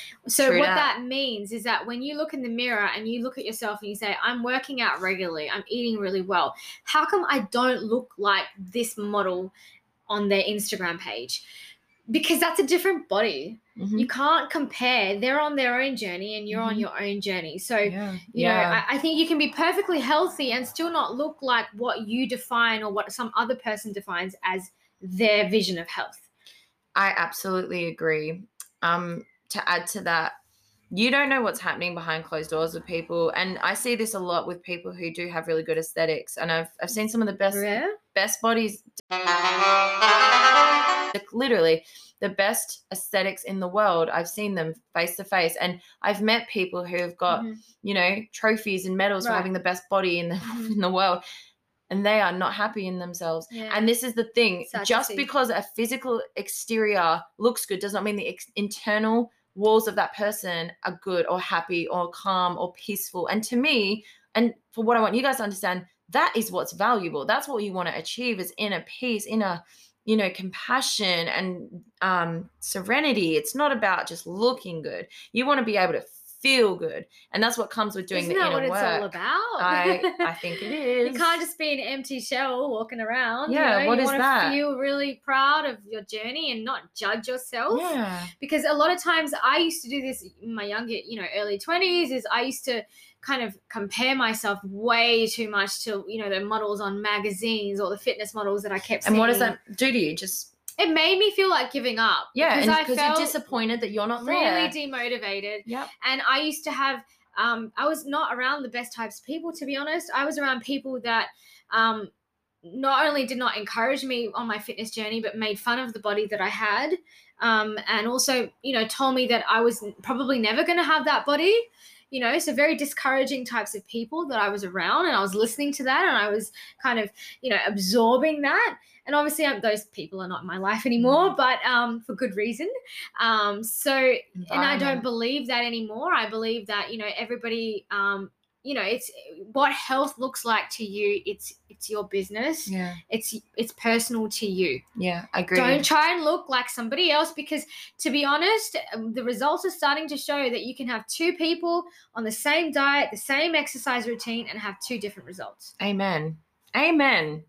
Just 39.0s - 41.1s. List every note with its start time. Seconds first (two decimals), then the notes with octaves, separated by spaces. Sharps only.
39.11 F#3
39.26 F3
39.43 F#3
39.58 G3
40.01 A3
40.07 G#3
40.20 C4
40.31 B3
40.43 C4
40.55 D4
40.71 D4
40.88 F#4